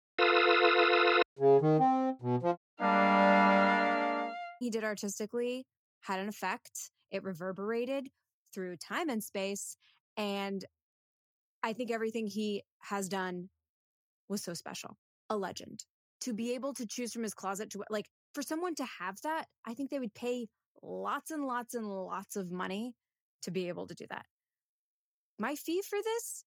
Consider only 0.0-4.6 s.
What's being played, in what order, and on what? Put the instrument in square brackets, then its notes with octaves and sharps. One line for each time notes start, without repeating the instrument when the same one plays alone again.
[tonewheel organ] F4 A4 B4 F5 D#6 E6
[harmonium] C#3
D#3
C4
B2
F3
[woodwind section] G3 [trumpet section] G#3 A#3 D4 [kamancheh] F5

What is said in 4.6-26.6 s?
he did artistically had an effect. It reverberated through time and space. And I think everything he has done was so special. A legend. To be able to choose from his closet to like for someone to have that, I think they would pay lots and lots and lots of money to be able to do that. My fee for this